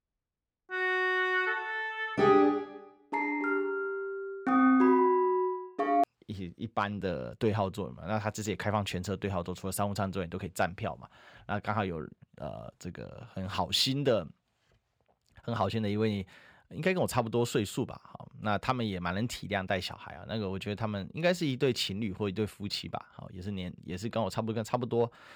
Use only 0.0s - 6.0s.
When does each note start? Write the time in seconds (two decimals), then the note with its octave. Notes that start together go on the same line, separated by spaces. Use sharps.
0.71 F#4
1.47 A4
2.17 D4 G4 G#4
3.12 D4 G#4 A5 A#5 C7
3.41 G4 F6
4.47 C4 G5 D#6
4.80 F#4 B5
5.79 D4 G#4 F5 C#6